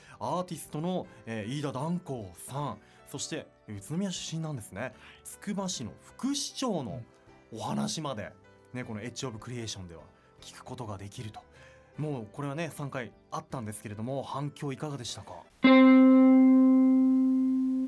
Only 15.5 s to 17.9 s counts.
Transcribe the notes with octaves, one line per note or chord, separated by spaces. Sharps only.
C4 C5